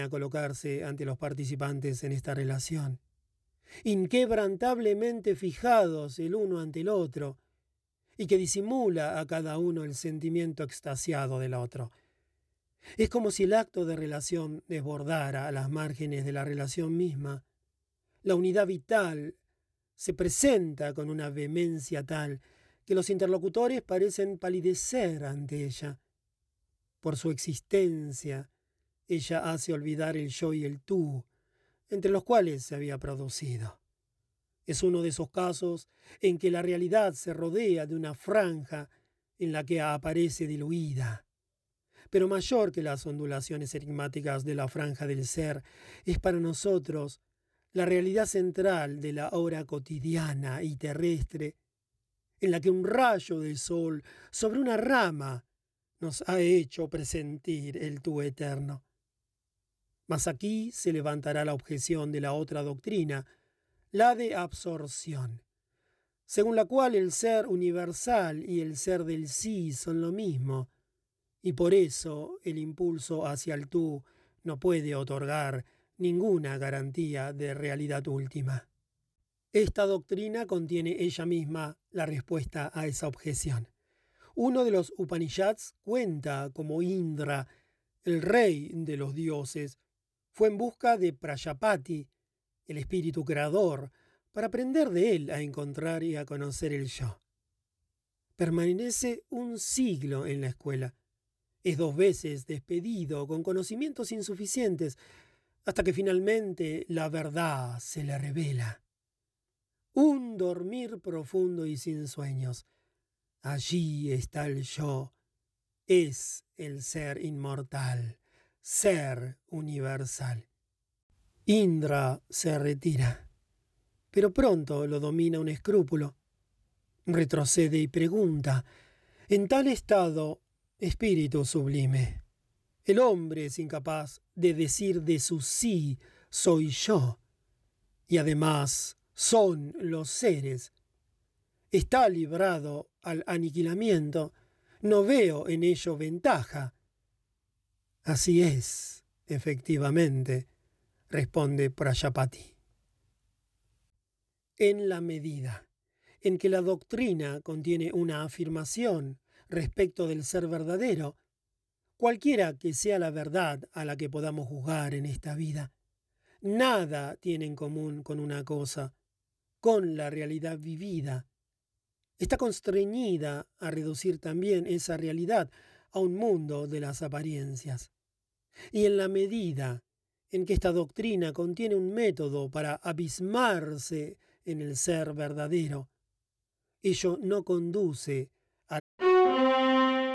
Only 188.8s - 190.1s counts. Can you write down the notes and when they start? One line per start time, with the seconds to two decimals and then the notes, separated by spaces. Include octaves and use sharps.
189.02 F#4
189.35 C4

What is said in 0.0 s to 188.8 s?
a colocarse ante los participantes en esta relación, inquebrantablemente fijados el uno ante el otro, y que disimula a cada uno el sentimiento extasiado del otro. Es como si el acto de relación desbordara a las márgenes de la relación misma. La unidad vital se presenta con una vehemencia tal que los interlocutores parecen palidecer ante ella. Por su existencia, ella hace olvidar el yo y el tú, entre los cuales se había producido. Es uno de esos casos en que la realidad se rodea de una franja en la que aparece diluida pero mayor que las ondulaciones enigmáticas de la franja del ser, es para nosotros la realidad central de la hora cotidiana y terrestre, en la que un rayo de sol sobre una rama nos ha hecho presentir el tú eterno. Mas aquí se levantará la objeción de la otra doctrina, la de absorción, según la cual el ser universal y el ser del sí son lo mismo, y por eso el impulso hacia el tú no puede otorgar ninguna garantía de realidad última. Esta doctrina contiene ella misma la respuesta a esa objeción. Uno de los Upanishads cuenta como Indra, el rey de los dioses, fue en busca de Prajapati, el espíritu creador, para aprender de él a encontrar y a conocer el yo. Permanece un siglo en la escuela. Es dos veces despedido con conocimientos insuficientes hasta que finalmente la verdad se le revela. Un dormir profundo y sin sueños. Allí está el yo. Es el ser inmortal, ser universal. Indra se retira, pero pronto lo domina un escrúpulo. Retrocede y pregunta, en tal estado, espíritu sublime, el hombre es incapaz de decir de su sí soy yo, y además son los seres. Está librado al aniquilamiento, no veo en ello ventaja. Así es, efectivamente, responde Prajapati. En la medida en que la doctrina contiene una afirmación respecto del ser verdadero, cualquiera que sea la verdad a la que podamos juzgar en esta vida, nada tiene en común con una cosa, con la realidad vivida. Está constreñida a reducir también esa realidad a un mundo de las apariencias. Y en la medida en que esta doctrina contiene un método para abismarse en el ser verdadero. Ello no conduce a